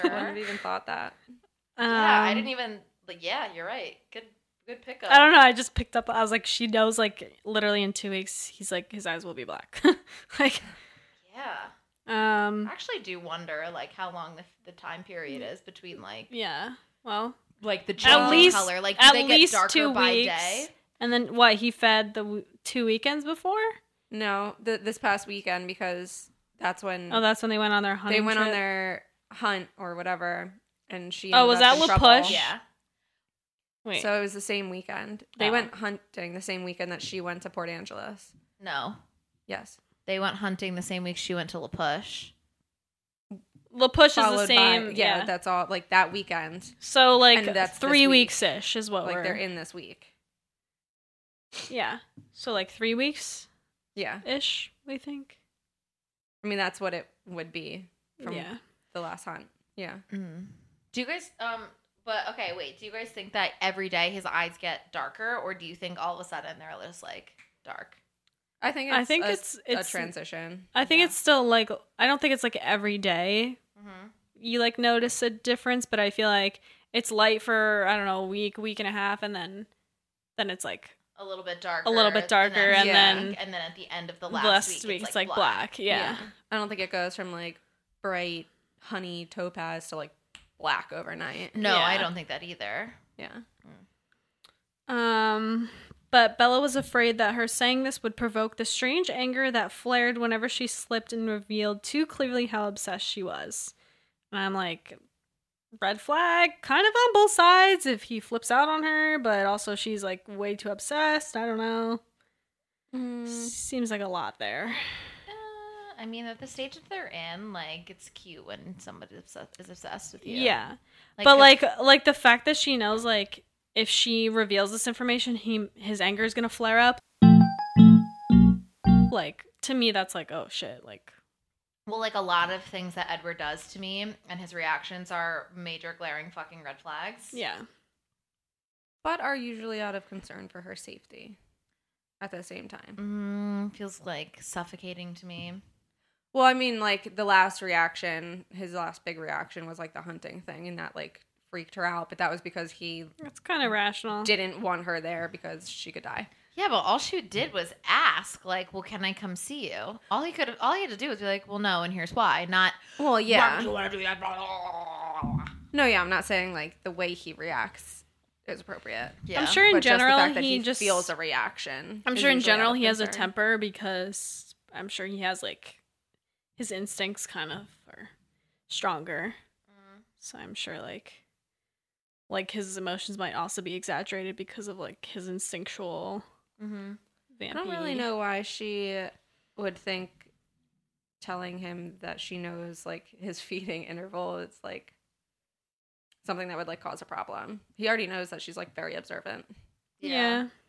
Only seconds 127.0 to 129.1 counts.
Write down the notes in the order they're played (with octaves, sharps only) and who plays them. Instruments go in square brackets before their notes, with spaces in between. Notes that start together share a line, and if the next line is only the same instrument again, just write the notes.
[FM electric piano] A#2 F3 A3 G5
G5
G#5
A#2 F3 A3
C2 B2 F#3 A#3
C2 B2 F#3 A#3 G5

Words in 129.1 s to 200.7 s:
Like to me, that's like oh shit. Like well, like a lot of things that Edward does to me, and his reactions are major glaring fucking red flags. yeah, But are usually out of concern for her safety at the same time. Mm, feels like suffocating to me. Well, I mean, like the last reaction, his last big reaction was like the hunting thing, and that like freaked her out. But that was because he it's kind of rational. didn't want her there because she could die. Yeah, but all she did was ask, like, "Well, can I come see you?" All he could, all he had to do was be like, "Well, no," and here's why. Not, Well, "Why yeah. you want to do that?" No, yeah, I'm not saying like the way he reacts is appropriate. Yeah. I'm sure in But just the general fact that he, he just feels a reaction. I'm is sure in usually out general of he has a concern. temper because I'm sure he has like his instincts kind of are stronger. Mm. So I'm sure like like his emotions might also be exaggerated because of like his instinctual Mm-hmm. I don't really know why she would think telling him that she knows like his feeding interval is like something that would like cause a problem. He already knows that she's like very observant, Yeah.